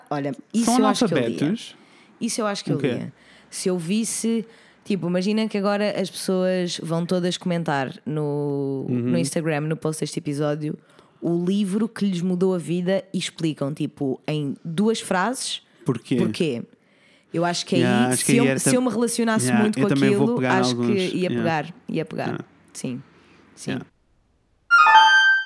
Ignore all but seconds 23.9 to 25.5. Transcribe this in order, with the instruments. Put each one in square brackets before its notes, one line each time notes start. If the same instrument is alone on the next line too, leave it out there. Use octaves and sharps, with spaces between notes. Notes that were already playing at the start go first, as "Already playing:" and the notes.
[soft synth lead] F6
D#6
A5
G6